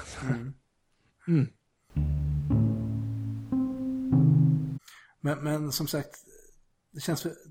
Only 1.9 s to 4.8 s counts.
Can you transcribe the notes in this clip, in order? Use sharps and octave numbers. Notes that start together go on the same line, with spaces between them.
D2
A2 C#4
C4
C3 D#3 C4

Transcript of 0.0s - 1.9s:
Mm. Mm.